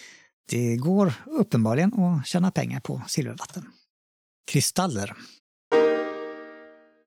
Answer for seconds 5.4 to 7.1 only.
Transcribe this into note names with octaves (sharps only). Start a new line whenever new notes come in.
A#3 D#4 G4 A#4